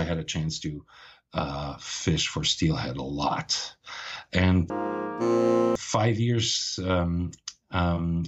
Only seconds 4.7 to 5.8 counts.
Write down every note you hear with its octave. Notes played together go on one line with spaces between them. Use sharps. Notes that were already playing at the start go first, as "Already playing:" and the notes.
Already playing: G#2 F3 A#3
A#2 F3 C4